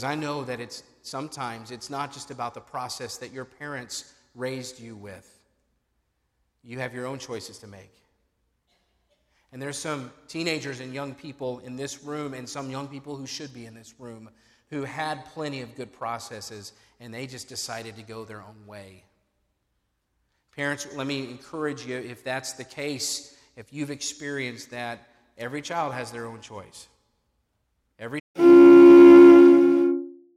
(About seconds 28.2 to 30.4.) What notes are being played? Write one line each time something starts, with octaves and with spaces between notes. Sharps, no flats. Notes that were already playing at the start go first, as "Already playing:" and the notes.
C#4 F4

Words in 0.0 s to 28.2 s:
I know that it's sometimes it's not just about the process that your parents raised you with. You have your own choices to make. And there's some teenagers and young people in this room, and some young people who should be in this room, who had plenty of good processes, and they just decided to go their own way. Parents, let me encourage you if that's the case, if you've experienced that, every child has their own choice. Every